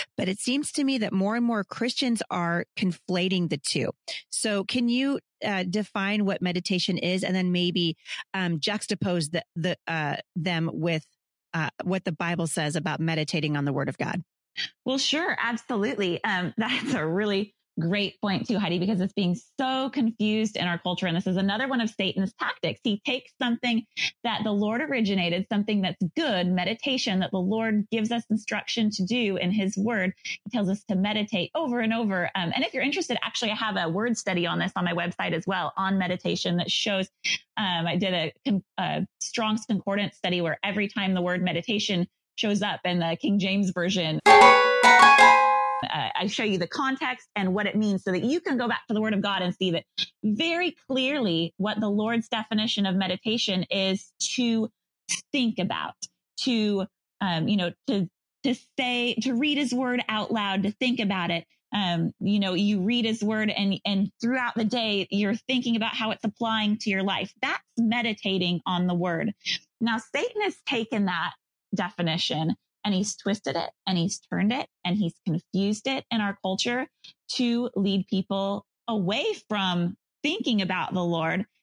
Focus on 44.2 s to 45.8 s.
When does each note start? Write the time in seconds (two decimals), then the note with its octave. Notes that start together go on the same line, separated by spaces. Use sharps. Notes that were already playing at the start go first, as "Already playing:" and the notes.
44.26 G#4 C#5 G5 A5
44.41 B4 C#5
44.83 B4 F#5 A#5
44.99 G#5 C#6
45.18 C5 G#5 B5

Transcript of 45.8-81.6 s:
Uh, I show you the context and what it means so that you can go back to the word of God and see that very clearly what the Lord's definition of meditation is to think about, to, um, you know, to, to say, to read his word out loud, to think about it. Um, you know, you read his word and, and throughout the day, you're thinking about how it's applying to your life. That's meditating on the word. Now, Satan has taken that definition and he's twisted it and he's turned it and he's confused it in our culture to lead people away from thinking about the Lord